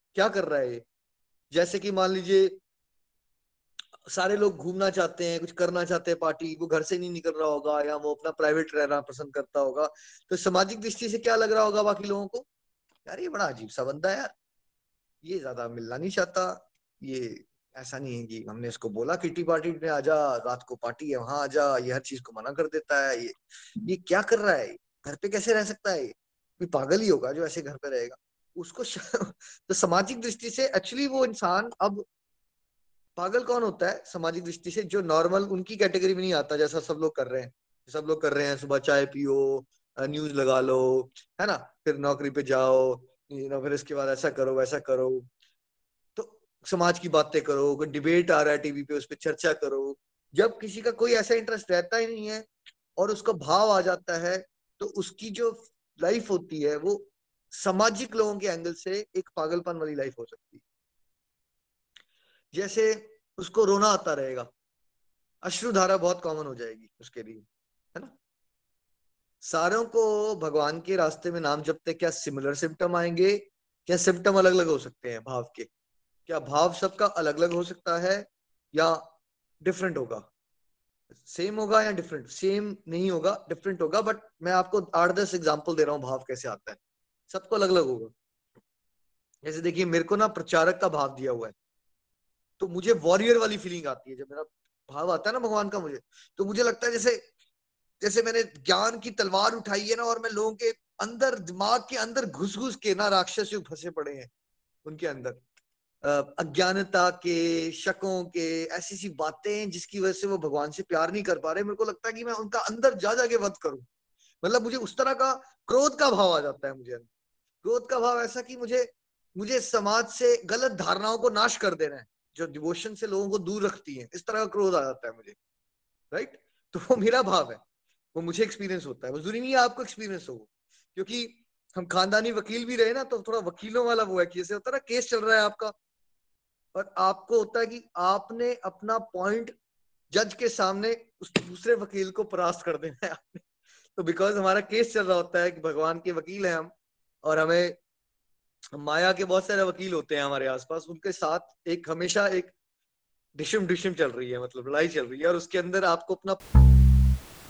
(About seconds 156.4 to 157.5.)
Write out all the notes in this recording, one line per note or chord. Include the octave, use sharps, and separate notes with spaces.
C2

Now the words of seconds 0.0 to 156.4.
क्या कर रहा है ये? जैसे कि मान लीजिए, सारे लोग घूमना चाहते हैं, कुछ करना चाहते हैं पार्टी वो घर से नहीं निकल रहा होगा, या वो अपना प्राइवेट रहना पसंद करता होगा तो सामाजिक दृष्टि से क्या लग रहा होगा बाकी लोगों को? यार ये बड़ा अजीब सा बंदा है यार। ये ज़्यादा मिलना नहीं चाहता, ये ऐसा नहीं है कि हमने इसको बोला किटी पार्टी में आजा, रात को पार्टी है, वहाँ आजा, ये हर चीज़ को मना कर देता है, ये ये क्या कर रहा है? घर पे कैसे रह सकता है ये? पागल ही होगा जो ऐसे घर पे रहेगा। उसको तो सामाजिक दृष्टि से एक्चुअली वो इंसान अब पागल कौन होता है? सामाजिक दृष्टि से जो नॉर्मल उनकी कैटेगरी में नहीं आता, जैसा सब लोग कर रहे हैं। सब लोग कर रहे हैं, सुबह चाय पियो न्यूज़ लगा लो, है ना? फिर नौकरी पे जाओ फिर इसके बाद ऐसा करो, वैसा करो। समाज की बातें करो, कोई डिबेट आ रहा है टीवी पे, उस पर चर्चा करो। जब किसी का कोई ऐसा इंटरेस्ट रहता ही नहीं है और उसका भाव आ जाता है तो उसकी जो लाइफ होती है, वो सामाजिक लोगों के एंगल से एक पागलपन वाली लाइफ हो सकती है। जैसे उसको रोना आता रहेगा। अश्रुधारा बहुत कॉमन हो जाएगी उसके लिए, है ना? सारों को भगवान के रास्ते में नाम जपते क्या सिमिलर सिम्टम आएँगे? क्या सिम्टम अलग अलग हो सकते हैं भाव के? क्या भाव सबका अलग अलग हो सकता है या डिफरेंट होगा? सेम होगा या डिफरेंट सेम नहीं होगा डिफरेंट होगा बट मैं आपको आठ दस एग्ज़ाम्पल दे रहा हूँ भाव कैसे आता है। सबको अलग अलग होगा। जैसे देखिए, मेरे को ना प्रचारक का भाव दिया हुआ है। तो मुझे वॉरियर वाली फीलिंग आती है। जब मेरा भाव आता है ना भगवान का मुझे तो मुझे लगता है जैसे जैसे मैंने ज्ञान की तलवार उठाई है ना, और मैं लोगों के अंदर, दिमाग के अंदर घुस घुस के ना राक्षस फंसे पड़े हैं, उनके अंदर। अज्ञानता के, शकों के, ऐसी सी बातें जिसकी वजह से वो भगवान से प्यार नहीं कर पा रहे। मेरे को लगता है कि मैं उनका अंदर जा जाके वध करूँ। मतलब मुझे उस तरह का क्रोध का भाव आ जाता है मुझे क्रोध का भाव ऐसा कि मुझे मुझे समाज से गलत धारणाओं को नाश कर देना है, जो डिवोशन से लोगों को दूर रखती है। इस तरह का क्रोध आ जाता है मुझे। राइट तो वो मेरा भाव है। वो मुझे एक्सपीरियंस होता है। वो ज़रूरी नहीं है, आपको एक्सपीरियंस हो क्योंकि हम खानदानी वकील भी रहे ना तो थोड़ा वकीलों वाला वो है कि जैसे होता है ना, केस चल रहा है आपका। और आपको होता है कि आपने अपना पॉइंट जज के सामने उस दूसरे वकील को परास्त कर देना है आपने। तो बिकॉज़ हमारा केस चल रहा होता है कि भगवान के वकील हैं हम, और हमें माया के बहुत सारे वकील होते हैं हमारे आसपास, उनके साथ एक हमेशा एक डिशम डिशम चल रही है मतलब लड़ाई चल रही है, और उसके अंदर आपको अपना